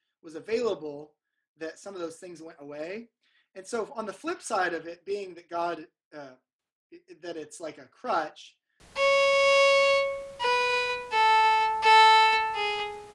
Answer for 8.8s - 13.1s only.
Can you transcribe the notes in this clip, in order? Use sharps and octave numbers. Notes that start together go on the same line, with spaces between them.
C#5
B4
A4
A4
G#4